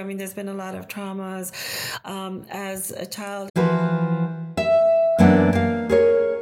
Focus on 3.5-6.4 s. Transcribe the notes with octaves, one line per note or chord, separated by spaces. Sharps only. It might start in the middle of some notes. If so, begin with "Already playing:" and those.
E3 F3 F#4 B4
E5
F#2 E3 A#3 B3 D4 F#5
A#3 F5
G#4 A#4 C#5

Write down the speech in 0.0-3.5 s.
mean, there's been a lot of traumas um, as a child